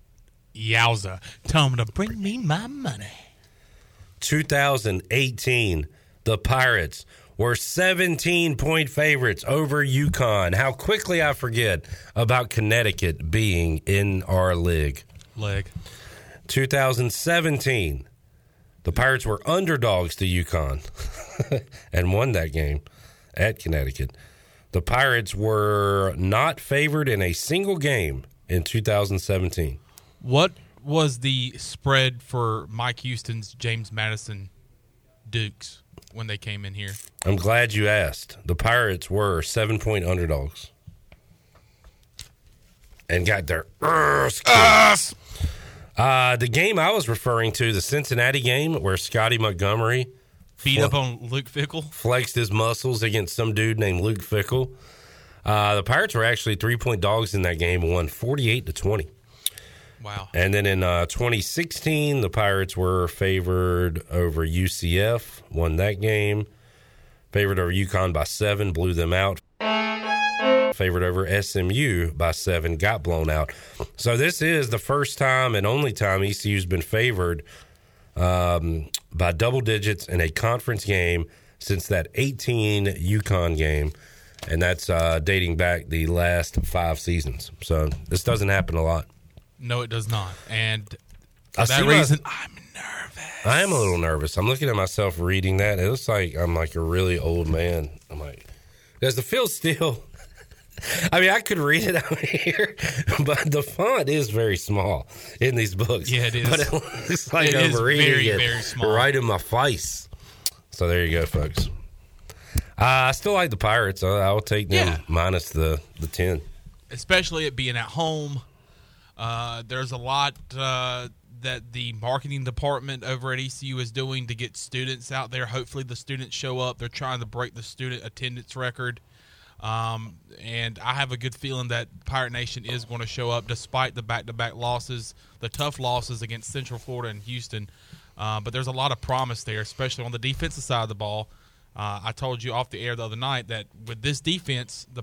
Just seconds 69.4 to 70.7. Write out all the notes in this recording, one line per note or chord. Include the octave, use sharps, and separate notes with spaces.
A3 G#4
G#5
A3 C4